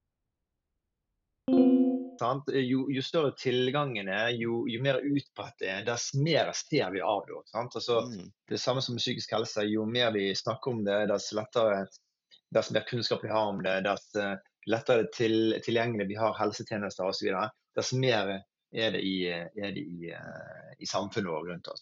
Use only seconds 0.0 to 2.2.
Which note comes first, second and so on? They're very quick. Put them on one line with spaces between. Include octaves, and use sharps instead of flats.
C4 F4 B3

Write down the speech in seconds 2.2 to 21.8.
sant? Jo, jo større tilgangen er, jo, jo mer utbredt det er, dess mer ser vi av det. sant? Altså, mm. Det samme som med psykisk helse. Jo mer vi snakker om det, dess lettere dess mer kunnskap vi har om det, dess uh, lettere til, tilgjengelig vi har helsetjenester osv., dess mer er det i, er det i, uh, i samfunnet vårt rundt oss.